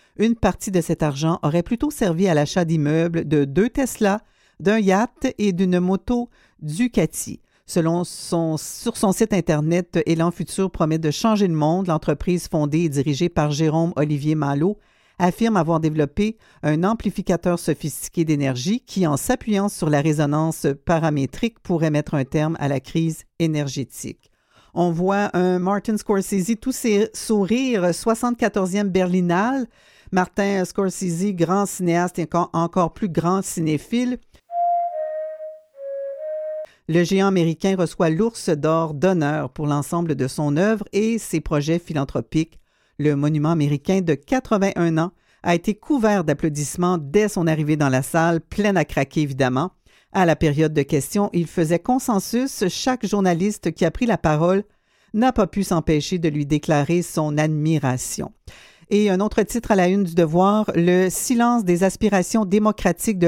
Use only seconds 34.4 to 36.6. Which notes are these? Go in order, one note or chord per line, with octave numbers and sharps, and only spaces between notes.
F5
D#5
C#5
D#5